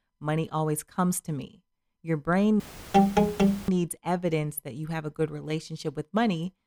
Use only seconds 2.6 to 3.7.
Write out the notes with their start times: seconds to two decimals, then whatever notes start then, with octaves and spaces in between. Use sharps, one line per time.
2.95 G3 G4
3.17 G#3 G#4
3.40 G3 G4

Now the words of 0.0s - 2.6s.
Money always comes to me. Your brain